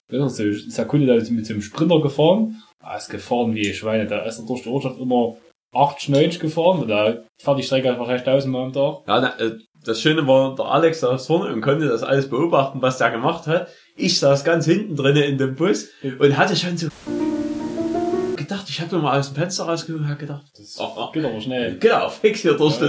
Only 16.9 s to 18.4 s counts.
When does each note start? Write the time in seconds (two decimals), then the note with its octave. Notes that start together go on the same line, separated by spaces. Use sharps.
17.06 A#2 F3 D4
17.20 D#4
17.31 D4
17.59 A#2 F3 D#4
17.77 E4
17.94 F4
18.12 A#2 F3 F#4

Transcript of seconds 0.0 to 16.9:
da ist der Kunde da mit so einem Sprinter gefahren, ah, ist gefahren wie Schweine, da ist er durch die Ortschaft immer 8 Schnäutsch gefahren, und da fährt die Strecke einfach recht tausendmal am Tag. Ja, na, äh, das Schöne war, der Alex saß vorne und konnte das alles beobachten, was der gemacht hat. Ich saß ganz hinten drinnen in dem Bus und hatte schon so